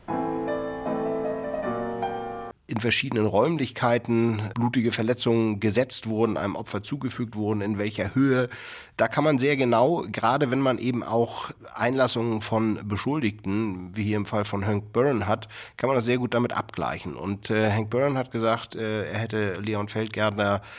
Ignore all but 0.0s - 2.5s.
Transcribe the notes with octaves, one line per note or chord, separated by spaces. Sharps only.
A2 E3 A3 C4 G#5
D5
A2 E3 A3 C4 D#5
E5
D#5
D5
D#5
A#2 F#3 A#3 D5
G5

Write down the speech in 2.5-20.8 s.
in verschiedenen Räumlichkeiten blutige Verletzungen gesetzt wurden, einem Opfer zugefügt wurden, in welcher Höhe. Da kann man sehr genau, gerade wenn man eben auch Einlassungen von Beschuldigten, wie hier im Fall von Hank Byrne hat, kann man das sehr gut damit abgleichen. Und äh, Hank Byrne hat gesagt, äh, er hätte Leon Feldgärtner